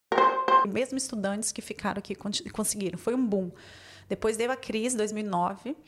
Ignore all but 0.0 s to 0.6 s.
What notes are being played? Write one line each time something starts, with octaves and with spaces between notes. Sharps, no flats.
A#4
C5
C5